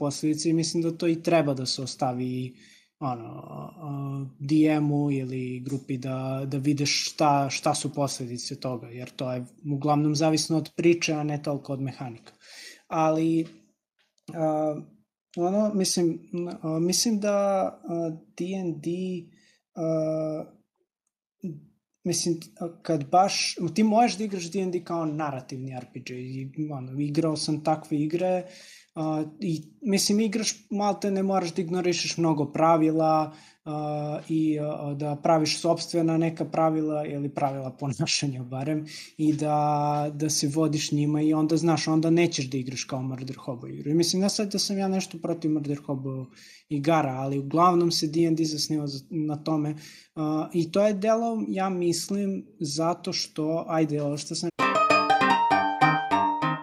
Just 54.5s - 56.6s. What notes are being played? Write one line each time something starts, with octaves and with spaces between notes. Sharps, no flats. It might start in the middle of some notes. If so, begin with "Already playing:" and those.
G3 C4 C5
D#5
G2 D#5
G5
G3 C4
A#5
G2 G5
D#3 C4 G5
G2 A#5
D#3 C4